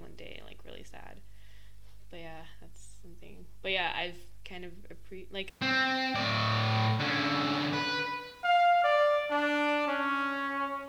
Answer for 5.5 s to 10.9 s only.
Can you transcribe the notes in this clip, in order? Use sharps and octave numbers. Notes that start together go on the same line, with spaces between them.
C4
A2 D5
D3 C#4
B4
F5
D5
D4
C#4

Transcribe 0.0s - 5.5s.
one day like really sad. But yeah, that's something. But yeah, I've kind of appre- like